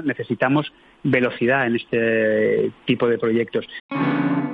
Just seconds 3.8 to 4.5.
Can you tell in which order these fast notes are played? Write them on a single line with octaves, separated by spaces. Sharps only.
C#4 D3 F3 B3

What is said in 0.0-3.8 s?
Necesitamos velocidad en este tipo de proyectos